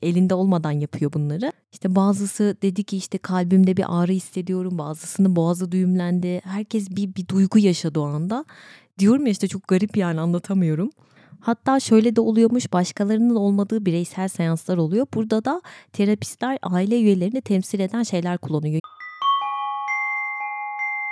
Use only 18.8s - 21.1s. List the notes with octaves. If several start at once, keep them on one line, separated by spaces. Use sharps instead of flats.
D#6
B6
C#6
G#5
C7
G#5
C7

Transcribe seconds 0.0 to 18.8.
Elinde olmadan yapıyor bunları. İşte bazısı dedi ki işte kalbimde bir ağrı hissediyorum. Bazısının boğazı düğümlendi. Herkes bir, bir duygu yaşadı o anda. Diyorum ya işte çok garip yani anlatamıyorum. Hatta şöyle de oluyormuş başkalarının olmadığı bireysel seanslar oluyor. Burada da terapistler aile üyelerini temsil eden şeyler kullanıyor.